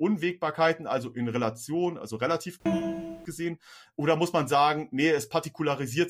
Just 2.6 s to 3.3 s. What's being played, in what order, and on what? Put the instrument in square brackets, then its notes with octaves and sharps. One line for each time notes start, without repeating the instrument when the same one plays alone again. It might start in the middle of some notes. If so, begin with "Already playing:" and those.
[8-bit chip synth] G3 [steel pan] E4
[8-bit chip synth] F#3